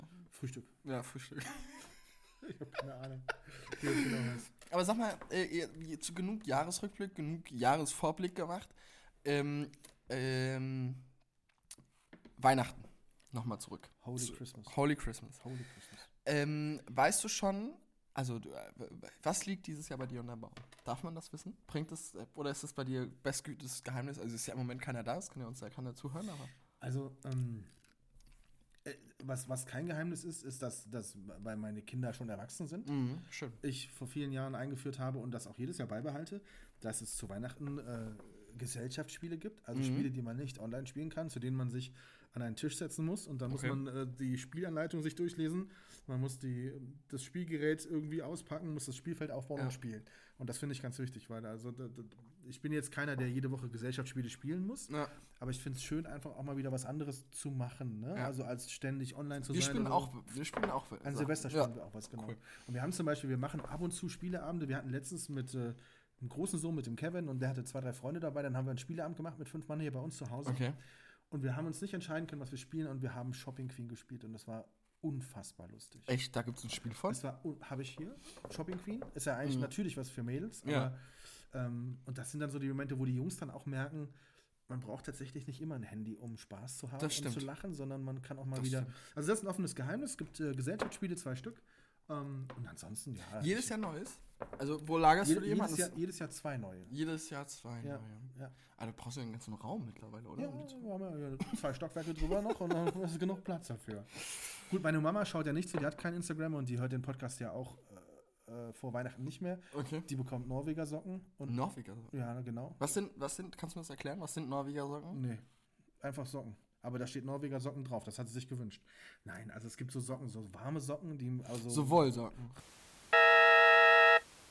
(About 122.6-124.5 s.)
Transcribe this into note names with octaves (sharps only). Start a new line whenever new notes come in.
A#4 E5 G#5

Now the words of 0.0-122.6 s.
Frühstück. Ja, Frühstück. Ich habe keine Ahnung. Aber sag mal, äh, zu genug Jahresrückblick, genug Jahresvorblick gemacht. Ähm, ähm, Weihnachten. Nochmal zurück. Holy Zu- Christmas. Holy Christmas. Holy Christmas. Ähm, weißt du schon, also äh, was liegt dieses Jahr bei dir unter Baum? Darf man das wissen? Bringt es, äh, oder ist das bei dir bestgütes Geheimnis? Also ist ja im Moment keiner da, es kann ja uns ja keiner zuhören, aber. Also, ähm, äh, was, was kein Geheimnis ist, ist, dass, dass weil meine Kinder schon erwachsen sind, Mhm, schön. ich vor vielen Jahren eingeführt habe und das auch jedes Jahr beibehalte, dass es zu Weihnachten äh, Gesellschaftsspiele gibt, also Spiele, die man nicht online spielen kann, zu denen man sich an einen Tisch setzen muss und dann Okay. muss man äh, die Spielanleitung sich durchlesen, man muss die, das Spielgerät irgendwie auspacken, muss das Spielfeld aufbauen Ja. und spielen. Und das finde ich ganz wichtig, weil also da, da, ich bin jetzt keiner, der jede Woche Gesellschaftsspiele spielen muss, Ja. aber ich finde es schön, einfach auch mal wieder was anderes zu machen, ne? Ja. also als ständig online zu Wir sein. spielen so. auch, wir spielen auch. An Silvester spielen ja. wir auch was, genau. Cool. Und wir haben zum Beispiel, wir machen ab und zu Spieleabende. Wir hatten letztens mit äh, einem großen Sohn, mit dem Kevin, und der hatte zwei, drei Freunde dabei. Dann haben wir einen Spieleabend gemacht mit fünf Mann hier bei uns zu Hause. Okay. Und wir haben uns nicht entscheiden können, was wir spielen. Und wir haben Shopping Queen gespielt. Und das war unfassbar lustig. Echt, da gibt es ein Spiel von? Das war, habe ich hier, Shopping Queen. Ist ja eigentlich natürlich was für Mädels. Aber, Mhm. Ja. ähm, und das sind dann so die Momente, wo die Jungs dann auch merken, man braucht tatsächlich nicht immer ein Handy, um Spaß zu haben und zu lachen, sondern man kann auch mal Das wieder. Also das ist ein offenes Geheimnis. Es gibt äh, Gesellschaftsspiele, zwei Stück. Ähm, und ansonsten, ja. Jedes Jahr neues? Also, wo lagerst jede, du jedes, jemanden? Jahr, jedes Jahr zwei neue. jedes Jahr zwei Ja, neue. ja. Ah, du brauchst ja einen ganzen Raum mittlerweile, oder? Ja, Um wir haben ja zwei Stockwerke drüber noch und dann ist genug Platz dafür. Gut, meine Mama schaut ja nicht zu, die hat kein Instagram und die hört den Podcast ja auch äh, äh, vor Weihnachten nicht mehr. Okay. Die bekommt Norweger Socken und Norweger Socken. ja, genau. Was sind, was sind, kannst du mir das erklären? Was sind Norweger Socken? Nee, einfach Socken. Aber da steht Norweger Socken drauf, das hat sie sich gewünscht. Nein, also es gibt so Socken, so warme Socken, die also So Wollsocken.